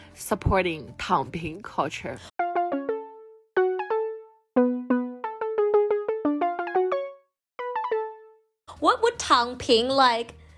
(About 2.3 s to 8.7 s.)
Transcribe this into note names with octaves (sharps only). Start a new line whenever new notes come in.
F4 F5
F4 F5
C#4 C#5
A4
F#4 F#5
G#5
A4 A5
B3 B4
B3 B4
A4
A4
G#4
G#4
G#4
A4
D4 D5
F4 F5
F4 F5
G#5
F#4 F#5
C#5 C#6
B4 B5
A5
B5
A4 A5